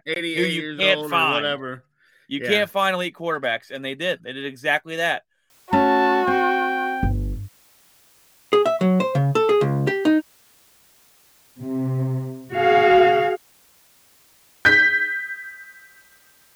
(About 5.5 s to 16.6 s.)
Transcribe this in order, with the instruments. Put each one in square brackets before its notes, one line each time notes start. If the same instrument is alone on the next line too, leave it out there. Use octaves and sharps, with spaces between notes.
[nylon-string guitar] A3 C#4 [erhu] F#4 [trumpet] A5
[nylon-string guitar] C4 [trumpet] G5
[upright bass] G1
[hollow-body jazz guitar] G#4
E5
F#3
C5
C#3
A4
G#4
C#2
G4
D#4
[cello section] C3
F#4 G#4 F5
[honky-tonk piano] G6 B6